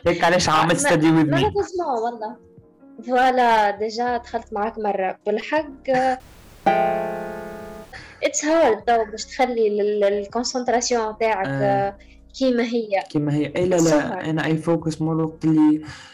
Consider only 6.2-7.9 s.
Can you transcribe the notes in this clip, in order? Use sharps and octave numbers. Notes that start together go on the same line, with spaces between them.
F3 G#3 A3 G5